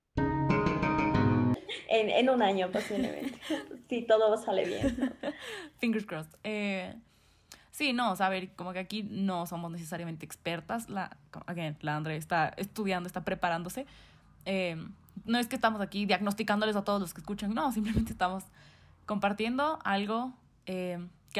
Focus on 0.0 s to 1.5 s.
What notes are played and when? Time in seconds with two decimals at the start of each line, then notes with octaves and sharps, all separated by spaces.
0.17 C#3 D#4
0.49 C#3 G#3
0.66 D#3
0.82 C#3 D#4
0.98 C#3
1.14 G#2 B2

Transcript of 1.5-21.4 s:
en, en, un año posiblemente. si todo sale bien. Fingers crossed. Eh, sí, no, o sea, a ver, como que aquí no somos necesariamente expertas. La, again, la Andre está estudiando, está preparándose. Eh, no es que estamos aquí diagnosticándoles a todos los que escuchan, no, simplemente estamos compartiendo algo que